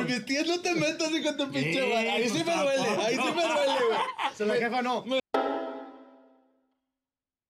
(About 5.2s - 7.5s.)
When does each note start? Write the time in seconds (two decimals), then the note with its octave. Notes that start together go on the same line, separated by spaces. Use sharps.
5.34 C4 C#4 E4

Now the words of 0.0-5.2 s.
mis tías no te metas, hijo de tu pinche Sí, madre. Ahí sí me duele, ahí sí me duele, güey. O sea, la jefa no. Me